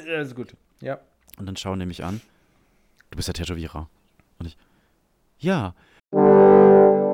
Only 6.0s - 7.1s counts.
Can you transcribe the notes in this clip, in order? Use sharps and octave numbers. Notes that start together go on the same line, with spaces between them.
D3 G3 B3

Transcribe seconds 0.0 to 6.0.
Alles gut. Ja. Und dann schauen die mich an, du bist der Tätowierer. Und ich, ja,